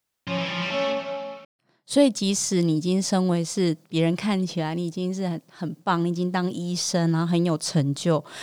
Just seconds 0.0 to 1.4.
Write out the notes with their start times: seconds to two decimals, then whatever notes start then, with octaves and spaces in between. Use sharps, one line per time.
0.28 F3 C#4
0.38 E3
0.46 G3
0.50 F3
0.61 G3
0.71 A3 C#4